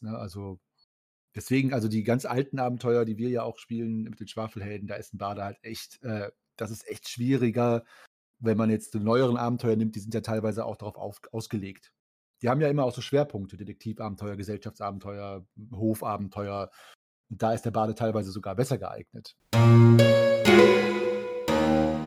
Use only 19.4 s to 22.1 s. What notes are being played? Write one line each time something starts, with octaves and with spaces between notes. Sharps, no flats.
A#2
C#5
G#3 F4 F#4
B4
D#2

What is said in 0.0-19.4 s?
Ne? Also deswegen, also die ganz alten Abenteuer, die wir ja auch spielen mit den Schwafelhelden, da ist ein Bade halt echt, äh, das ist echt schwieriger, wenn man jetzt die neueren Abenteuer nimmt, die sind ja teilweise auch darauf auf, ausgelegt. Die haben ja immer auch so Schwerpunkte, Detektivabenteuer, Gesellschaftsabenteuer, Hofabenteuer, und da ist der Bade teilweise sogar besser geeignet.